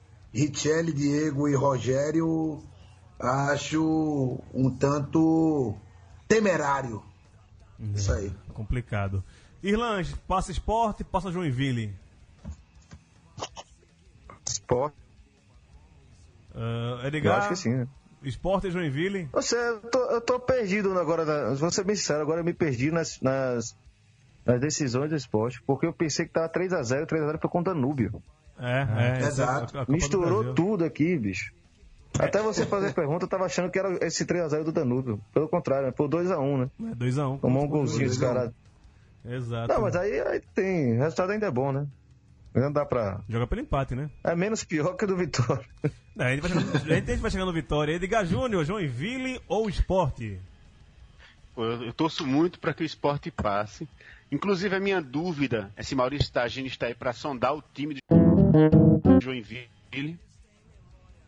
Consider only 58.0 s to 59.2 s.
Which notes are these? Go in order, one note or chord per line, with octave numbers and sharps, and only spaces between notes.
F2 G#2 E3
E1 D#2 G3
D#3
F1 G#2 D#3 E3
F#2 F#3 B3 C4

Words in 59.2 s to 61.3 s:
Joinville.